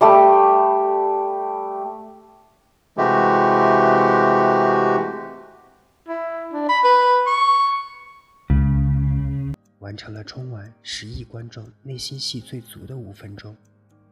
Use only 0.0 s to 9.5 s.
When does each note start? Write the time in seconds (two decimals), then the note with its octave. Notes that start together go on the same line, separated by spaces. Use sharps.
0.01 G3 A3 G4
2.97 C3 E3 G#3 A3 F#4 G4
6.09 E4
6.53 D4
6.69 B5
6.84 B4
7.27 C#6
8.50 C#2 C#3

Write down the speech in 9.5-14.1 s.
完成了春晚十亿观众内心戏最足的五分钟。